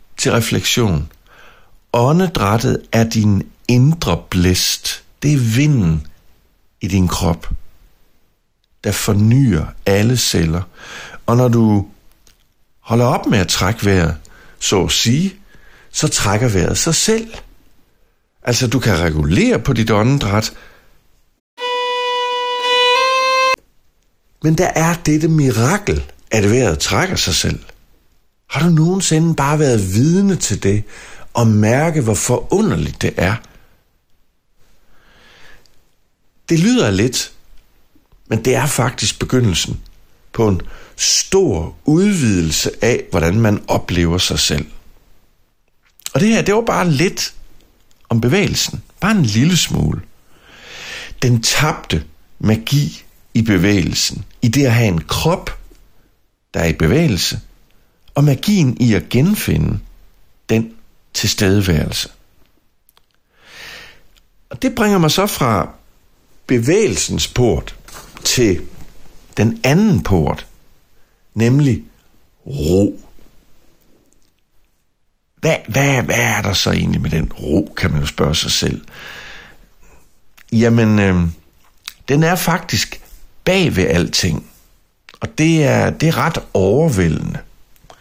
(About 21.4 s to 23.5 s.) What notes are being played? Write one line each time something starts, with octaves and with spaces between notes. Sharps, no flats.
B4
B4
C5